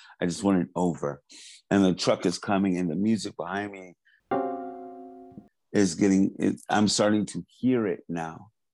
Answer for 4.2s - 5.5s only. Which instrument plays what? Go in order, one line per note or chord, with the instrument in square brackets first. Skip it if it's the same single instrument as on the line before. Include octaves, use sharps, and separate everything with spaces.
[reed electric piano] C4 F#4 F5 [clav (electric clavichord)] C#4 G4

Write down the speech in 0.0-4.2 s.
I just want it over. And the truck is coming and the music behind me